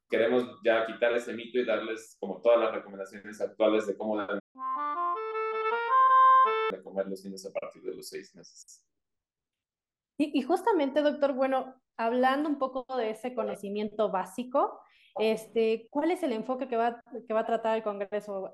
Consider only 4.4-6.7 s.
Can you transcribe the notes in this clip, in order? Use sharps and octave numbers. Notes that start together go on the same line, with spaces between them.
C4
D4
F4
A4
A4
A4
A4
A#4
C5
C5
A4